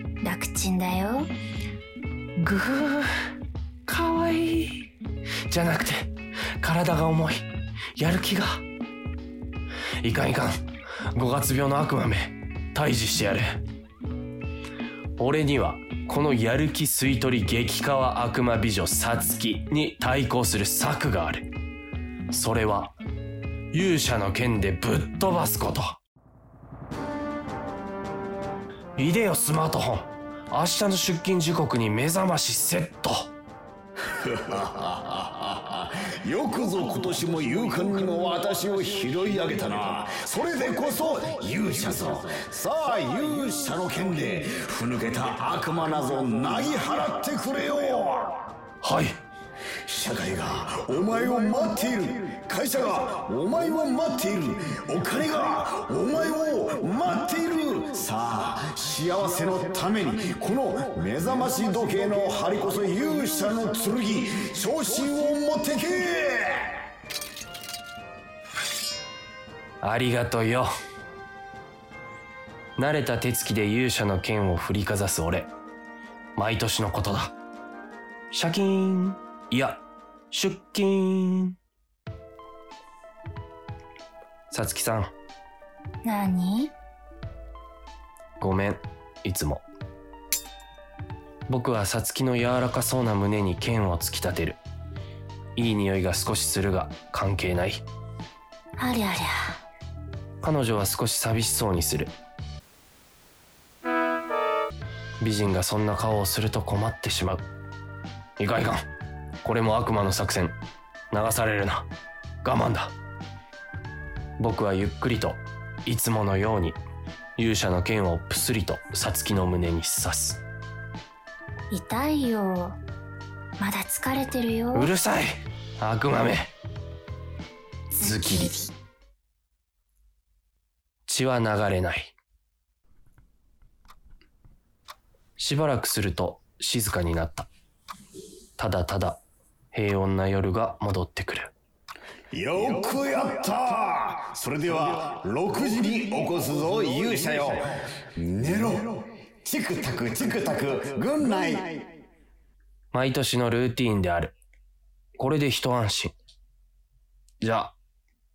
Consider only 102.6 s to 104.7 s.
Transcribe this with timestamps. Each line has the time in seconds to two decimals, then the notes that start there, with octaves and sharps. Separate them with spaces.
103.85 B3 E4
104.30 A4 A#4 D5 D#5